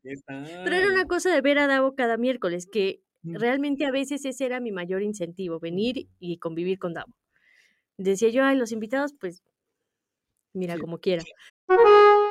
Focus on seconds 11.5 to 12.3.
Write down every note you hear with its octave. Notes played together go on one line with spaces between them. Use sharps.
F#4
A#4
G#4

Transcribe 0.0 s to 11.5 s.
Pero era una cosa de ver a Davo cada miércoles, que realmente a veces ese era mi mayor incentivo, venir y convivir con Davo. Decía yo, ay, los invitados, pues, mira, Sí. como quiera.